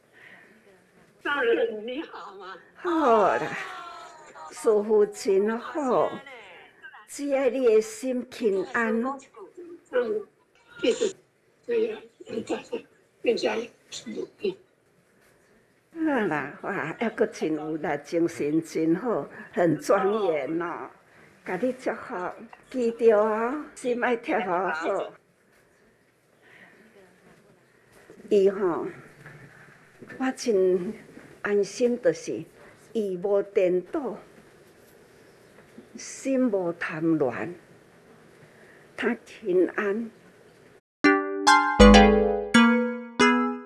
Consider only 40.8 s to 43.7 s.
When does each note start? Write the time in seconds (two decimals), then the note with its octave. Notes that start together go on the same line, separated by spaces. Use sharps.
41.04 D4 G4
41.47 G#5 A5 C6 F6 G6 C7
41.79 G#1 G#3 B4 D5 C#6 C7
41.94 G#4 A4 B4 D5 F5 G5
42.54 A#3 B4 F6 G#6 C#7
43.20 B3 G#4 E6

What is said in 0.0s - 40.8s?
大人你好吗？好啦，师父真好，只要你的心平安。嗯，谢谢。对呀，你再变相努力。啊啦，哇，一个真有啦，精神真好，很庄严喏。家己祝福，记着啊，心爱贴好好。伊吼，我真安心，就是伊无颠倒，心无贪恋，他平安。